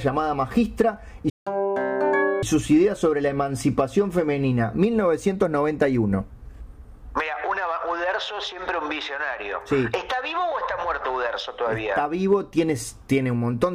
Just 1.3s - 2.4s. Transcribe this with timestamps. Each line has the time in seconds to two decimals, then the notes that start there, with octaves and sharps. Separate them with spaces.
1.46 G3
1.76 C3
2.01 D4
2.13 C#5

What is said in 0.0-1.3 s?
llamada Magistra y